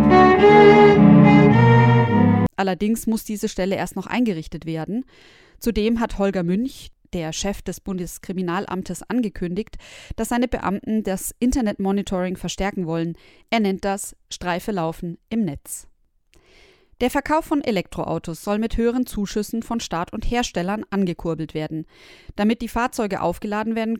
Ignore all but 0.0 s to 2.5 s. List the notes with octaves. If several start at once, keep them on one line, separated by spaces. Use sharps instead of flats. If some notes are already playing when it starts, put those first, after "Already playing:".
Already playing: D2 D3 G#3
F#4
D#2 D#3 A#3 G#4
D2 D3 F3 G#3
G#4
B2 A#3 A#4
G#2 F3 B3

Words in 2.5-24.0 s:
Allerdings muss diese Stelle erst noch eingerichtet werden. Zudem hat Holger Münch, der Chef des Bundeskriminalamtes, angekündigt, dass seine Beamten das Internetmonitoring verstärken wollen. Er nennt das Streife laufen im Netz. Der Verkauf von Elektroautos soll mit höheren Zuschüssen von Staat und Herstellern angekurbelt werden. Damit die Fahrzeuge aufgeladen werden